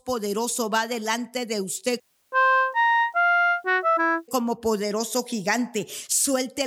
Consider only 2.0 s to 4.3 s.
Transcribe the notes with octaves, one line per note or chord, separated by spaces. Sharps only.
C5
A#5
F5
F#4
E5
E4